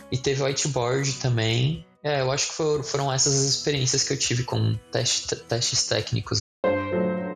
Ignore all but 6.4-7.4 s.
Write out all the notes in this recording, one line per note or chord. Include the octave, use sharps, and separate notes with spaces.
G2 C5
F#3 A3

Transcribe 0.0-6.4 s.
E teve whiteboard também. É, eu acho que foram, essas as experiências que eu tive com teste, testes técnicos,